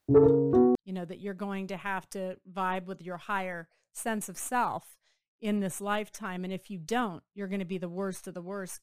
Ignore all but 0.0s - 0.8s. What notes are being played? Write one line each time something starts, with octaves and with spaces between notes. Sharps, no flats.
C#3
A4
A#4
B3 F#4